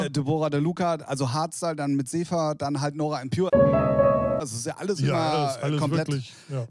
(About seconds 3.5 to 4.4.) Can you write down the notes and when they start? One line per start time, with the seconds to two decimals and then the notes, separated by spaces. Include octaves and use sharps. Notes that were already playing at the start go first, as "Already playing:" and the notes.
3.53 E1 D#2 C#3 C#5
3.73 E5
3.79 D#5
3.99 C#5
4.03 D#5
4.24 C#5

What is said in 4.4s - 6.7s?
Also es ist ja alles immer Ja, alles, alles äh, komplett. wirklich. Ja.